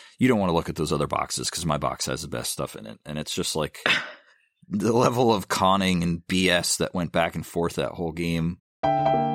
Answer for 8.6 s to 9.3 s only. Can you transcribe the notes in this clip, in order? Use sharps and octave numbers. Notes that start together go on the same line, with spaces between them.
D3 E5 G5
D3
E5 G5
A#3